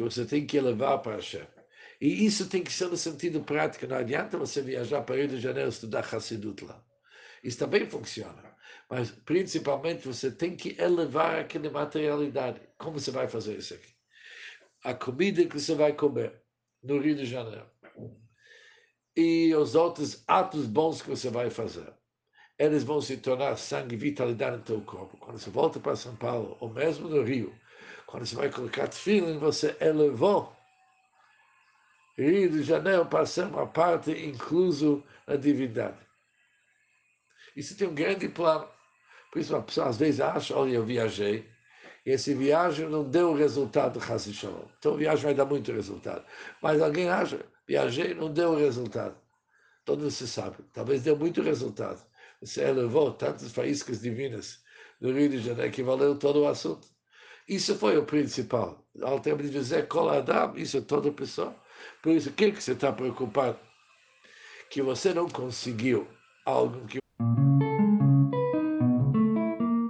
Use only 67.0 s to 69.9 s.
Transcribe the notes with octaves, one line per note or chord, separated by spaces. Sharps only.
A#2
C#3
A4
G#3
C#3
B4
D#4
B2
C#2
A3
E4
A#3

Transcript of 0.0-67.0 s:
você tem que levar para Hashem. E isso tem que ser no sentido prático. Não adianta você viajar para Rio de Janeiro estudar Hassidut lá. Isso também funciona. Mas, principalmente, você tem que elevar aquela materialidade. Como você vai fazer isso aqui? A comida que você vai comer no Rio de Janeiro. E os outros atos bons que você vai fazer. Eles vão se tornar sangue vitalidade no teu corpo. Quando você volta para São Paulo, ou mesmo no Rio, quando você vai colocar tefilin, você elevou Rio de Janeiro para ser uma parte incluso na divindade. Isso tem um grande plano. Por isso, uma pessoa às vezes acha: olha, eu viajei, e esse viagem não deu resultado, Hassi. Então, a viagem vai dar muito resultado. Mas alguém acha: viajei, não deu resultado. Todo se sabe. Talvez deu muito resultado. Você elevou tantas faíscas divinas no Rio de Janeiro que valeu todo o assunto. Isso foi o principal. Ao tempo de dizer Koladam, isso é toda pessoa. Por isso, o que, que você está preocupado? Que você não conseguiu algo que